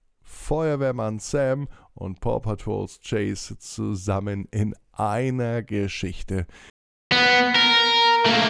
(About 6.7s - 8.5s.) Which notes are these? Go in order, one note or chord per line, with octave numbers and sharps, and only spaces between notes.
B3
A#4
A3 A#3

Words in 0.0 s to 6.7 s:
Feuerwehrmann Sam und Paw Patrols Chase zusammen in einer Geschichte.